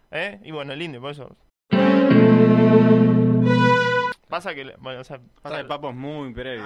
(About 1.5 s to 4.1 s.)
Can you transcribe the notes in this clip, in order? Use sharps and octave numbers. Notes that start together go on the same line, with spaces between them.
G3 A3 C4 C#4
B2 F3 G#3 A3
B4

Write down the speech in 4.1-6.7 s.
Pasa que, le- bueno, o sea, Pasa que Papo es muy previo.